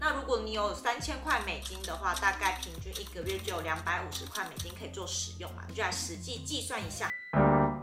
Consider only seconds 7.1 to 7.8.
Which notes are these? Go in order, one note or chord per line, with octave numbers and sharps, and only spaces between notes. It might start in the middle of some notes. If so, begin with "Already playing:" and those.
Already playing: B6
D2 D3 G3 A#3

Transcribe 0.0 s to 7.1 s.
那如果你有三千块美金的话，大概平均一个月就有两百五十块美金可以做使用嘛，你就来实际计算一下。